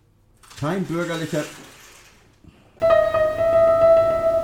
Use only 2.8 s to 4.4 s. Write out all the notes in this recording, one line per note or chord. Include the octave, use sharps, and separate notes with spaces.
E5
D#5
D#5
E5
E5
E5
E5
E5
E5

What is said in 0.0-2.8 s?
Kein bürgerlicher